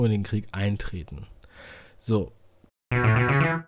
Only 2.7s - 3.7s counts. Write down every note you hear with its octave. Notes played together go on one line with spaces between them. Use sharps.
B2
A2
B2
C#3
E3